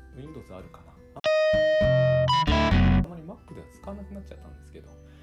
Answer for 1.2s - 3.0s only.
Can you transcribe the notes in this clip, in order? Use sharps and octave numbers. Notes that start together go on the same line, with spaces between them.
D#5
D#3
F2 C3
D#3 B5
D2 D3 E4
F1 F#3 B3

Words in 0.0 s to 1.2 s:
Windows あるか な。